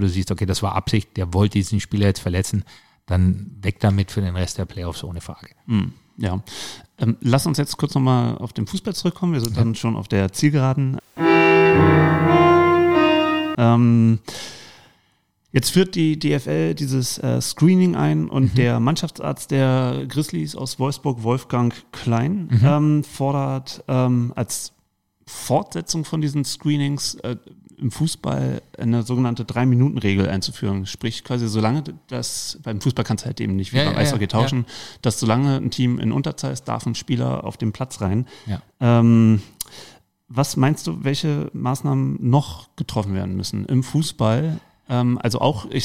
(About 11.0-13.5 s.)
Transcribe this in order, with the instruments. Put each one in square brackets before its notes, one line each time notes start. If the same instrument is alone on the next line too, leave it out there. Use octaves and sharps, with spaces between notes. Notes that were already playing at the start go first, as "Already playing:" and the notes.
[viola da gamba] E3 G4
F#2 D#3 E3
F4
D#4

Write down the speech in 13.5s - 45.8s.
Ähm, Jetzt führt die DFL dieses äh, Screening ein und mhm. der Mannschaftsarzt der Grizzlies aus Wolfsburg, Wolfgang Klein, mhm. ähm, fordert ähm, als Fortsetzung von diesen Screenings äh, im Fußball eine sogenannte Drei-Minuten-Regel einzuführen. Sprich, quasi solange das, beim Fußball kannst du halt eben nicht wie ja, beim Eishockey ja, tauschen, ja. dass solange ein Team in Unterzahl ist, darf ein Spieler auf den Platz rein. Ähm, was meinst du, welche Maßnahmen noch getroffen werden müssen im Fußball, also auch, ich